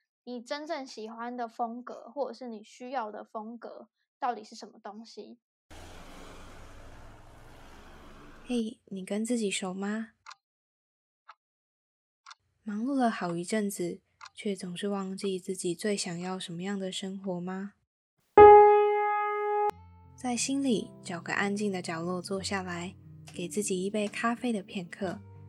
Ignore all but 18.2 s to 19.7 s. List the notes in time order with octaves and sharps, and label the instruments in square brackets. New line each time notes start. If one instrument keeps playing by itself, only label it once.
[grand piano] G#4